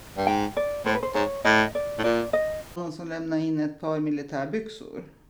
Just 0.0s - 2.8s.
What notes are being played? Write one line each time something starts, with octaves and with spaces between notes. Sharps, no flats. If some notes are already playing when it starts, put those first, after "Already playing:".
G2
G#2 G5
D5
A2 C5
B4
C5
G#2 C#5
A2 D#5
D5
A2
A#2 D5
D#5